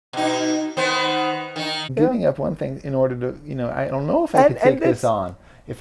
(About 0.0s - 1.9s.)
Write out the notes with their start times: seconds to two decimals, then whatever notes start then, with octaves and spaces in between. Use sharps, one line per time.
0.13 B2 D#4
0.77 D#3 B3 C5
1.56 D#3 D#4